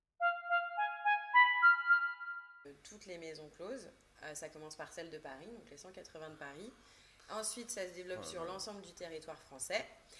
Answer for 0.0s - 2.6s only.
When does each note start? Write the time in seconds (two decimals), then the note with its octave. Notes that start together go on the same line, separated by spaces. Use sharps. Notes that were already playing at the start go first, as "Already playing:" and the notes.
0.20 F5
0.49 F5
0.77 G#5
1.04 G#5
1.33 B5
1.62 F6
1.89 F6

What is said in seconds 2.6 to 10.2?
toutes les maisons closes. Ça commence par celle de Paris, donc les 180 de Paris. Ensuite, ça se développe là sur l'ensemble du territoire français.